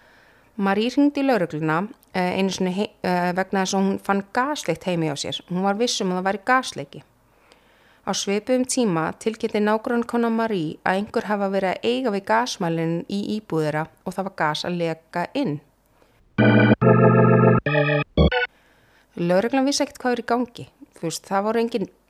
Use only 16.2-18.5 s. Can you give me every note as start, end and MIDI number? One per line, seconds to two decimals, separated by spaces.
16.38 16.73 46
16.38 16.73 56
16.38 16.73 57
16.38 16.73 62
16.38 16.73 71
16.38 16.73 79
16.82 17.58 47
16.82 17.58 53
16.82 17.58 57
16.82 17.58 68
16.82 17.58 69
17.66 18.02 50
17.66 18.02 74
17.66 18.02 75
17.66 18.02 80
18.18 18.28 38
18.18 18.28 51
18.18 18.28 53
18.18 18.28 55
18.18 18.28 85
18.32 18.45 71
18.32 18.45 78
18.32 18.45 81